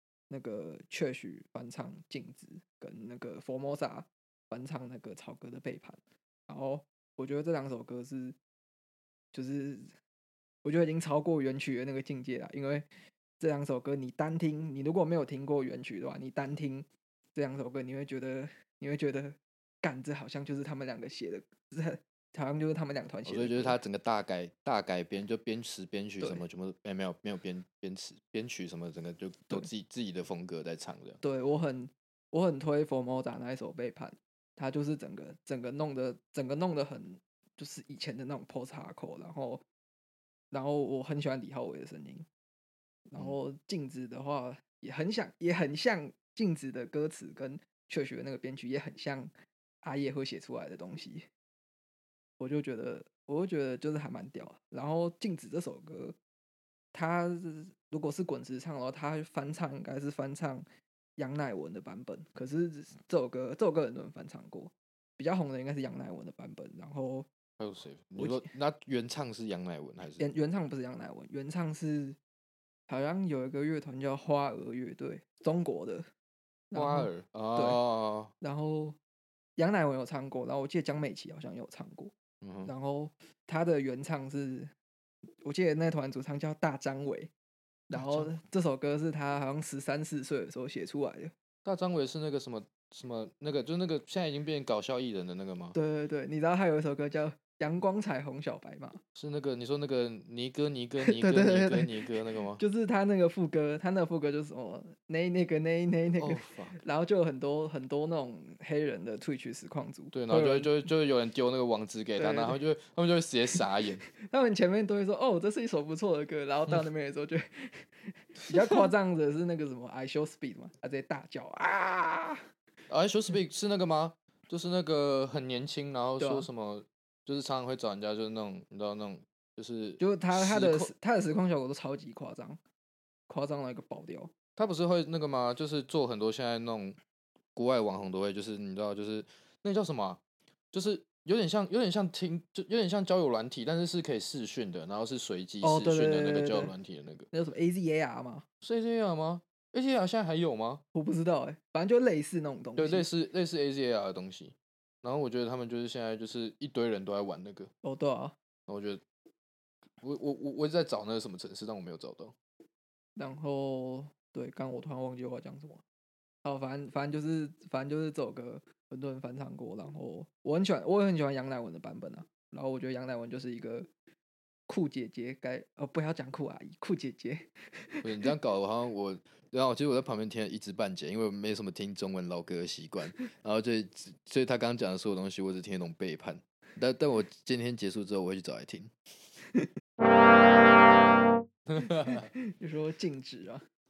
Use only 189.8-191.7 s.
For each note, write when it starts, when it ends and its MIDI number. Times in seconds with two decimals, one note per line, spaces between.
190.01 191.36 43
190.01 191.36 48
190.01 191.36 58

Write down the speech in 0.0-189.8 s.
那个确许翻唱《镜子》跟那个佛摩萨翻唱那个草哥的背叛。然后我觉得这两首歌是，就是我觉得已经超过原曲的那个境界了，因为这两首歌你单听，你如果没有听过原曲的话，你单听这两首歌，你会觉得你会觉得，干这好像就是他们两个写的，这好像就是他们两团写的歌。所以就是他整个大改大改编，就编词编曲什么全部，哎、没有没有编编词编曲什么，整个就都自己自己的风格在唱这样。对我很我很推佛摩达那一首背叛，他就是整个整个弄的整个弄得很 就是以前的那种 post hardcore，然后 然后我很喜欢李浩伟的声音，然嗯后镜子的话也很像也很像镜子的歌词跟确学那个编曲也很像阿叶会写出来的东西，我就觉得我就觉得就是还蛮屌的。然后镜子这首歌，他如果是滚石唱的话，他翻唱应该是翻唱杨乃文的版本。可是这首歌这首歌很多人翻唱过，比较红的应该是杨乃文的版本。然后还有谁？你我说那原唱是杨乃文还是？原原唱不是杨乃文，原唱是好像有一个乐团叫花儿乐队，中国的。花儿哦，然后杨乃文有唱过，然后我记得江美琪好像也有唱过。嗯，然后他的原唱是，我记得那团主唱叫大张伟，然后这首歌是他好像十三四岁的时候写出来的。大张伟是那个什么什么那个，就是那个现在已经变搞笑艺人的那个吗？对对对，你知道他有一首歌叫《阳光彩虹小白马》，是那个你说那个尼哥尼哥 尼哥尼哥尼哥那个吗？就是他那个副歌，他那个副歌就是什么那那个那那那个，然后就有很多很多那种黑人的退曲实况组，对，然后就就会就会有人丢那个网址给他，然后就会他们就会直接傻眼。他们前面都会说哦，这是一首不错的歌，然后到那边的时候就 比较夸张的是那个什么 I show speed 嘛，他直接大叫啊，！I s h o w Speed 是那个吗？就是那个很年轻，然后说什么，就是常常会找人家，就是那种你知道那种，就是就是他他的他的实况效果都超级夸张，夸张到一个爆掉。他不是会那个吗？就是做很多现在那种国外网红都会，就是你知道，就是那叫什么啊、就是有点像有点像听，就有点像交友软体，但是是可以视讯的，然后是随机视哦对对讯的那个交友软体的那个，那叫什么 AZAR 吗？是这样吗？AZR 现在还有吗？我不知道哎、反正就类似那种东西。对，类似类似 AZR 的东西。然后我觉得他们就是现在就是一堆人都在玩那个，哦，对啊。然后我觉得我我我我一直在找那个什么城市，但我没有找到。然后对，刚我突然忘记我要讲什么。好，反正反正就是反正就是这首歌很多人翻唱过，然后我很喜欢，我也很喜欢杨乃文的版本啊。然后我觉得杨乃文就是一个酷姐姐该，哦不要讲酷阿姨，酷姐姐。你这样搞得好像我，然后其实我在旁边听了一知半解，因为我没什么听中文老歌的习惯，然后所以所以他刚刚讲的所有东西，我只听得懂背叛。但但我今天结束之后，我会去找来听。